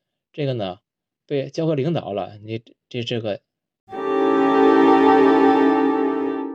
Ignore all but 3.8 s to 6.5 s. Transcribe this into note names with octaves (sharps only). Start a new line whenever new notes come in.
C#4 D#4 E4 G4 A4 A#4